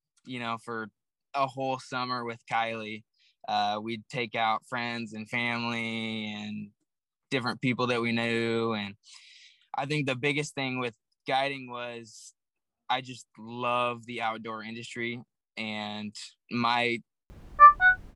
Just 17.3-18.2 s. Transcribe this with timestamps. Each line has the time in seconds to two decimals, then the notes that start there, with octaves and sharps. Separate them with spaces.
17.60 D5
17.81 F#5